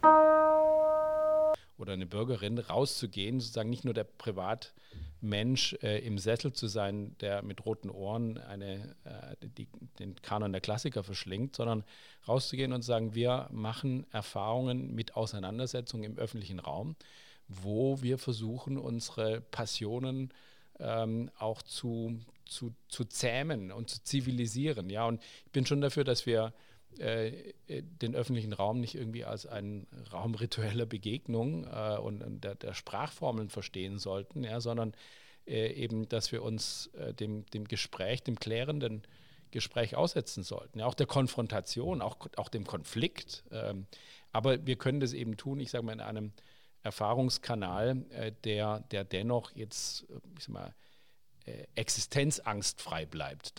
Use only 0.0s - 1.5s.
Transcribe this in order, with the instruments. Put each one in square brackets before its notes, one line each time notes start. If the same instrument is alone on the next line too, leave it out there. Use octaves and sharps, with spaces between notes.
[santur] D#4